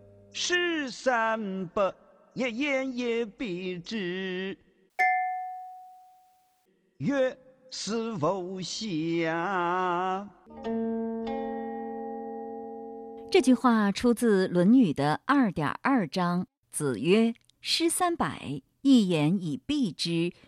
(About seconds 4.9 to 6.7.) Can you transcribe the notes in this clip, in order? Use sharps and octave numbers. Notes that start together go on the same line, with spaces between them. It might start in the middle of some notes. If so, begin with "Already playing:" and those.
F#5 A6 C7